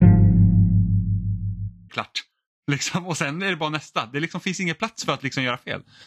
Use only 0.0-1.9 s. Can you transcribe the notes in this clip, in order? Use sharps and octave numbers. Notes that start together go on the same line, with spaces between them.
G1 C2 G#2 F3